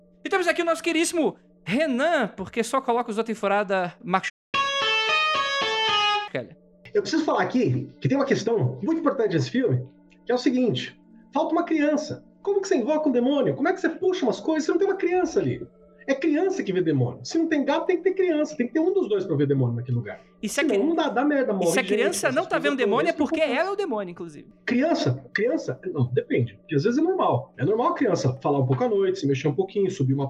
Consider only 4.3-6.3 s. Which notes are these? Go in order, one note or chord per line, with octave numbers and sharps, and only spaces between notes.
C#5
A4
D#5
C#5
A4
G#4